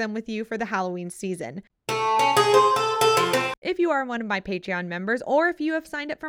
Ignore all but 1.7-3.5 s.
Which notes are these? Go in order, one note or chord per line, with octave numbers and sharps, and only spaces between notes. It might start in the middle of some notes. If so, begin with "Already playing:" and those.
A3
C#4
G#4
C5
A4
A4
F3
C4